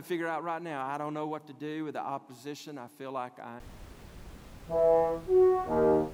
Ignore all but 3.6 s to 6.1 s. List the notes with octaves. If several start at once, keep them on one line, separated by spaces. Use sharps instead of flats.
E3
F#4
D#2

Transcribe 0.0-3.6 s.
to figure out right now, I don't know what to do with the opposition I feel like I